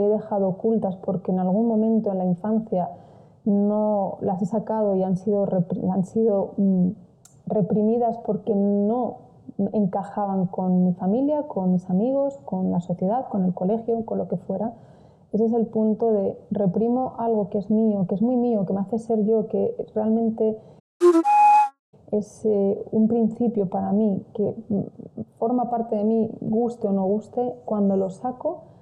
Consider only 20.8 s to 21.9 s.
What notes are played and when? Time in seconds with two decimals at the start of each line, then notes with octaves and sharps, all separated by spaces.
21.02 F4
21.13 E4
21.24 G#5